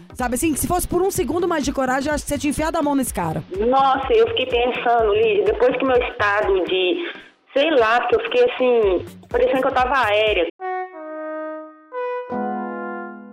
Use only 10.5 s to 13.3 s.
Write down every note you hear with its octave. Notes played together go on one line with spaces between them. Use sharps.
F#4
D#4
B4
G#3 B3 F4 B4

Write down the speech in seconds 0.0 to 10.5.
Sabe assim, que se fosse por um segundo mais de coragem, eu acho que você tinha enfiado a mão nesse cara. Nossa, eu fiquei pensando, Lídia, depois que meu estado de, sei lá, porque eu fiquei assim, parecendo que eu tava aérea.